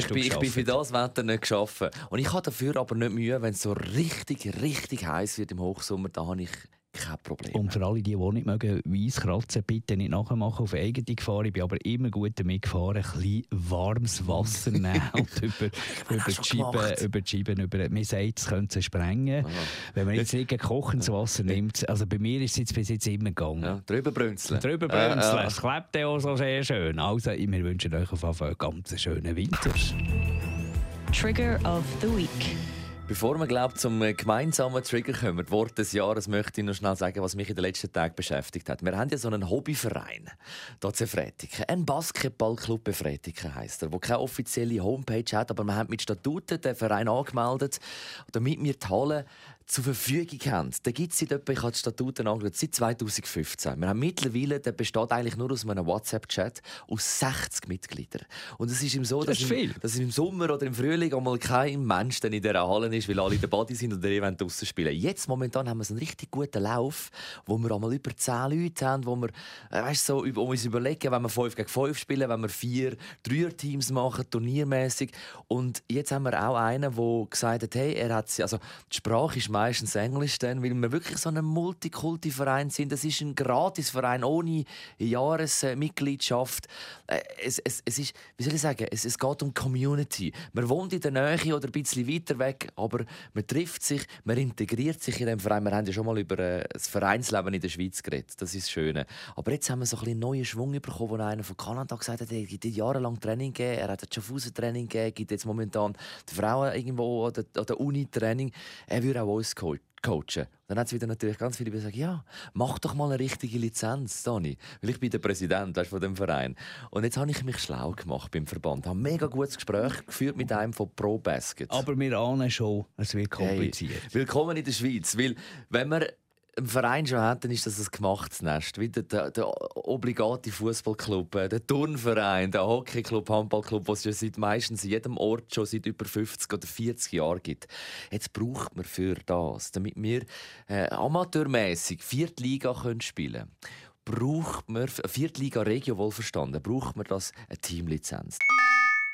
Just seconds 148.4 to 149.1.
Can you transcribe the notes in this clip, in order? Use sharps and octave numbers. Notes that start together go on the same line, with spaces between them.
C#7
D#6
A6
C#7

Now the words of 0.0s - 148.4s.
Ich bin, ich bin für das Wetter nicht geschaffen. Und ich habe dafür aber nicht Mühe, wenn es so richtig, richtig heiß wird im Hochsommer, da habe ich kein Problem. Und für alle, die, die nicht mögen, weiss kratzen, bitte nicht nachmachen auf eigene Gefahr. Ich bin aber immer gut damit gefahren, ein bisschen warmes Wasser nehmen und über, über, die Scheiben, über die Scheiben, über, man sagt, es könnte sie sprengen. Wenn man jetzt nicht kochendes Wasser nimmt, also bei mir ist es jetzt bis jetzt immer gegangen. ja, drüber brünzeln. Drüber Äh, brünzeln, äh, es klebt ja auch so sehr schön. Also, wir wünschen euch auf jeden Fall einen ganz schönen Winter. Trigger of the Week. Bevor wir glaub, zum äh, gemeinsamen Trigger kommen, Wort des Jahres, möchte ich noch schnell sagen, was mich in den letzten Tagen beschäftigt hat. Wir haben ja so einen Hobbyverein, hier zu Fretiken. Ein Basketballclub bei heisst er, der keine offizielle Homepage hat, aber wir haben mit Statuten den Verein angemeldet, damit wir die Halle zur Verfügung haben. Da gibt es seit etwa, ich habe die Statuten angeschaut, seit 2015. Wir haben mittlerweile, der besteht eigentlich nur aus einem WhatsApp-Chat, aus 60 Mitgliedern. Und es ist ihm so, Das dass, ist im, dass im Sommer oder im Frühling einmal kein Mensch dann in dieser Halle ist, weil alle in der Body sind und der Event draussen spielen. Jetzt momentan haben wir so einen richtig guten Lauf, wo wir einmal über 10 Leute haben, wo wir äh, weißt, so, über- uns überlegen, wenn wir 5 gegen 5 spielen, wenn wir 4 Dreier-Teams machen, turniermäßig. Und jetzt haben wir auch einen, der gesagt hat, hey, er hat, also die Sprache ist meistens Englisch, dann, weil wir wirklich so ein Multikulti-Verein sind. Das ist ein Gratisverein ohne Jahresmitgliedschaft. Äh, Es, es, es ist, wie soll ich sagen, es, es geht um Community. Man wohnt in der Nähe oder ein bisschen weiter weg, aber man trifft sich, man integriert sich in dem Verein. Wir haben ja schon mal über äh, das Vereinsleben in der Schweiz geredet. Das ist das Schöne. Aber jetzt haben wir so ein bisschen neuen Schwung bekommen, wo einer von Kanada gesagt hat, er gibt jahrelang Training gegeben, er hat ein Schaffhausen-Training gegeben, gibt jetzt momentan die Frauen irgendwo an der, der Uni Training. Er würde auch uns co- coachen. Dann hat es wieder natürlich ganz viele die gesagt, ja, mach doch mal eine richtige Lizenz, Dani. Weil ich bin der Präsident weißt, von dem Verein. Und jetzt habe ich mich schlau gemacht beim Verband. habe ein mega gutes Gespräch geführt mit einem von Pro Basket. Aber wir ahnen schon, es wird kompliziert. Hey, willkommen in der Schweiz. Weil, wenn man einen Verein schon hat, dann ist das ein gemachtes Nest. Wie der, der, obligate Fußballclub, äh, der Turnverein, der Hockeyclub, Handballclub, was es seit meistens in jedem Ort schon seit über 50 oder 40 Jahren gibt. Jetzt braucht man für das, damit wir äh, amateurmäßig vierte Liga können spielen braucht man, Viertliga Regio wohlverstanden, braucht man das eine Teamlizenz.